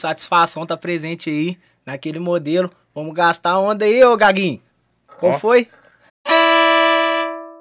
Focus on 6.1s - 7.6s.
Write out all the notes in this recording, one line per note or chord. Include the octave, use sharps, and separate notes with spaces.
E4 D5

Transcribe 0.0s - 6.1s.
Satisfação tá presente aí. Naquele modelo. Vamos gastar onda aí, ô Gaguinho. Qual Ó. foi?